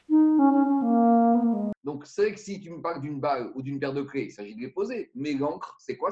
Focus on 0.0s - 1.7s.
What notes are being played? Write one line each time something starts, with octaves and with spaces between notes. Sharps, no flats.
D#4
C#4
C#4
C#4
A#3
B3
A#3
G#3